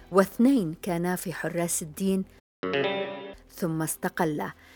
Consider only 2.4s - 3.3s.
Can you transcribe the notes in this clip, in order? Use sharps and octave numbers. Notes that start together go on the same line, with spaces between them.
F#2
C#3
G3